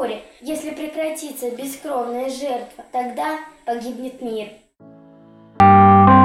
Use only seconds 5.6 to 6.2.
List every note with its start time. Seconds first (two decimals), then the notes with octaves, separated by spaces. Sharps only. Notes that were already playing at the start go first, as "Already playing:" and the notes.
Already playing: G2 G3 A#3 G4
6.07 C4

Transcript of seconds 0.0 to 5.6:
если прекратится бескровная жертва, тогда погибнет мир.